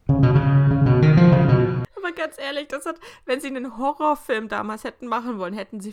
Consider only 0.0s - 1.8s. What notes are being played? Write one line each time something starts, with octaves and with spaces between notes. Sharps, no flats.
C#3
B2
C#3
C#3
B2
D#3
F3
C#3
B2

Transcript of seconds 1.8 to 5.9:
Aber ganz ehrlich, das hat, wenn sie einen Horrorfilm damals hätten machen wollen, hätten sie